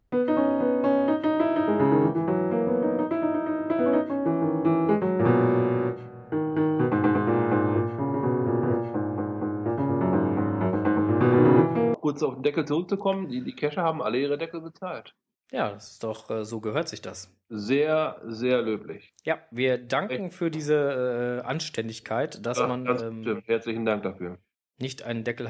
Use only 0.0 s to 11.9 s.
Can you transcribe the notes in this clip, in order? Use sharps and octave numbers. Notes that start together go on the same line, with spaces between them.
B3
D#4
C#4
B3
C#4
D#4
D#4
E4
D#4
G#3
C#3
D#3
E3
E3
F#3
A#3
B3
D#4
D#4
E4
D#4
D#4
D#4
E4
B3
C#4
D#4
C#4
E3
D#3
E3
G#3
F#3
A#2
B2
D#3
D#3
B2
G#2
G#2
G#2
A#2
G#2
A#2
C#3
C#3
B2
A#2
B2
A#2
G#2
G#2
G#2
A#2
C#3
A#2
F#2
G#2
G#2
F#2
G#2
G#2
G#2
A#2
B2
B2
D#3
C#3
E3
A#3